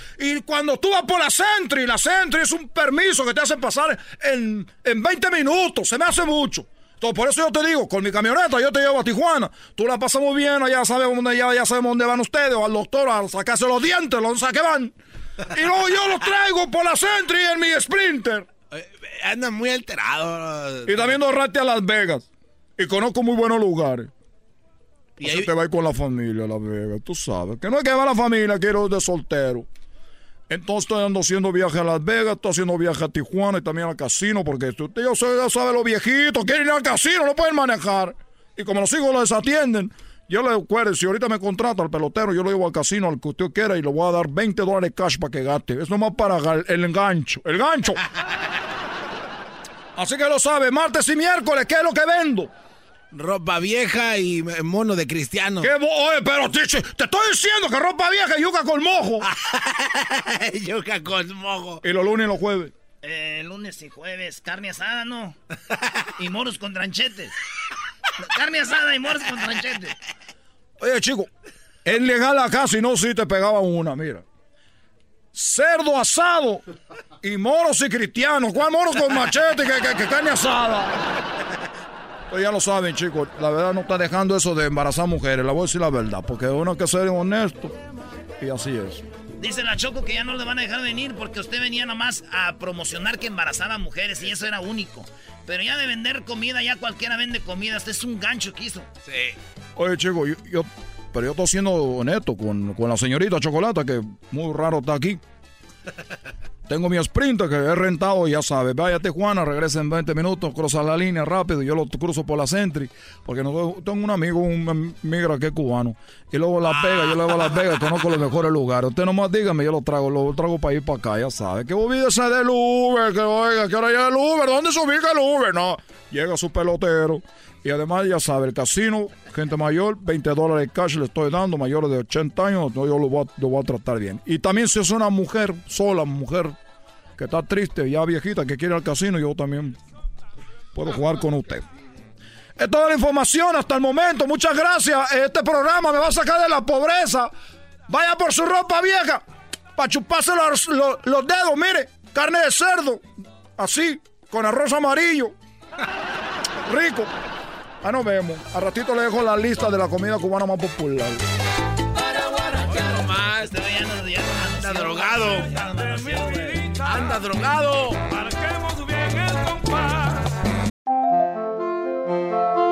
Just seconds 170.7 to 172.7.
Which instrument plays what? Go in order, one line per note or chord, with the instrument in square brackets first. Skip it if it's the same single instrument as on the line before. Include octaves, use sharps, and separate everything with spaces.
[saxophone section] C4 [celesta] G5
[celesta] F5
[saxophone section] F3
[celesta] E5
[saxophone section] A3
F4
C4
F3
[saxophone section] A3 [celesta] F5
[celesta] F5
[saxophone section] F4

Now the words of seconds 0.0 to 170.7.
Y cuando tú vas por la Sentry, la Sentry es un permiso que te hacen pasar en, en 20 minutos. Se me hace mucho. Entonces, por eso yo te digo, con mi camioneta yo te llevo a Tijuana. Tú la pasas muy bien, allá sabemos dónde, ya, ya sabemos dónde van ustedes, o al doctor a sacarse los dientes, los que van. Y luego yo los traigo por la Sentry en mi Sprinter. Anda muy alterado. Y también ahorrarte a Las Vegas. Y conozco muy buenos lugares. Y ahí te va a ir con la familia a Las Vegas, tú sabes. Que no es que va la familia, quiero de soltero. Entonces estoy ando haciendo viaje a Las Vegas, estoy haciendo viaje a Tijuana y también al casino, porque usted ya sabe, ya sabe los viejitos, quieren ir al casino, no pueden manejar. Y como los hijos lo desatienden, yo le recuerdo, si ahorita me contrata al pelotero, yo lo llevo al casino, al que usted quiera, y le voy a dar 20 dólares cash para que gaste. Es nomás para el, el engancho. ¡El gancho! Así que lo sabe, martes y miércoles, ¿qué es lo que vendo? Ropa vieja y eh, mono de cristiano. ¿Qué bo- Oye, pero te, te estoy diciendo que ropa vieja y yuca con mojo. yuca con mojo. Y los lunes y los jueves. Eh, lunes y jueves, carne asada, ¿no? y moros con tranchetes. Carne asada y moros con tranchetes. Oye, chico, es legal acá, si no, sí te pegaba una, mira. Cerdo asado y moros y cristianos. ¿Cuál moros con machete que, que- que carne asada? Pues ya lo saben, chicos. La verdad no está dejando eso de embarazar mujeres. La voy a decir la verdad, porque uno hay que ser honesto. Y así es. Dice la Choco que ya no le van a dejar venir porque usted venía nomás a promocionar que embarazaba mujeres y eso era único. Pero ya de vender comida, ya cualquiera vende comida. Este es un gancho que hizo. Sí. Oye, chico, yo, yo- pero yo estoy siendo honesto con, con la señorita Chocolata, que muy raro está aquí. Tengo mi sprinter que he rentado, ya sabes. Vaya a Tijuana, regresa en 20 minutos, cruza la línea rápido. Yo lo cruzo por la Sentry, porque no, tengo un amigo, un migra que es cubano. Y luego Las Vegas, yo voy a Las Vegas, conozco los mejores lugares. Usted nomás dígame, yo lo traigo, lo traigo para ir para acá, ya sabe. Que olvídese del Uber, que oiga, que ahora llega el Uber. ¿Dónde se ubica el Uber? No, llega su pelotero. Y además, ya sabe, el casino, gente mayor, 20 dólares cash le estoy dando, mayores de 80 años, yo lo voy, a, lo voy a tratar bien. Y también si es una mujer sola, mujer que está triste, ya viejita, que quiere ir al casino, yo también puedo jugar con usted. Es toda la información hasta el momento. Muchas gracias. Este programa me va a sacar de la pobreza. Vaya por su ropa vieja. Para chuparse los- los dedos, mire. Carne de cerdo. Así, con arroz amarillo. Rico. Ah, nos vemos. A ratito le dejo la lista de la comida cubana más popular. Anda drogado. Anda drogado. Marquemos bien el compás.